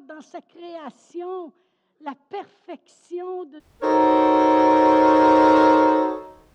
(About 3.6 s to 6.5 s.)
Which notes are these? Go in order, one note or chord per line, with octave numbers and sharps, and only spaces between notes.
D#4 F#4 A4 A#4 C5 C#5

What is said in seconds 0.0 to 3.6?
dans sa création la perfection de